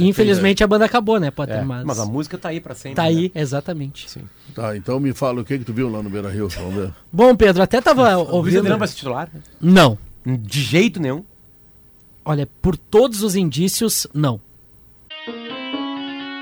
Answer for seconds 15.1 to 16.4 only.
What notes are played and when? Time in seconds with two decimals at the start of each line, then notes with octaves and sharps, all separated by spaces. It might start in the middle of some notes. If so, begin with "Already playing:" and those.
Already playing: D#4
15.27 A#3
15.50 C4 E4
15.73 C#4
15.97 F#4
16.09 F4
16.20 F#4